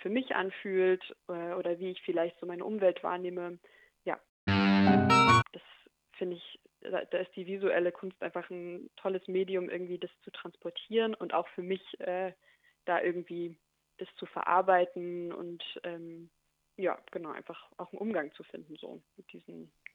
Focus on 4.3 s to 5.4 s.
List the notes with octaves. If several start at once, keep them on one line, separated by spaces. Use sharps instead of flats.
G2
C3 G#3 F#5
A#4 E6
A#2 C#6 F#6 D7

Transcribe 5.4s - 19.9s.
das finde ich, da, da, ist die visuelle Kunst einfach ein tolles Medium, irgendwie das zu transportieren und auch für mich äh, da irgendwie das zu verarbeiten und ähm, ja, genau, einfach auch einen Umgang zu finden, so mit diesen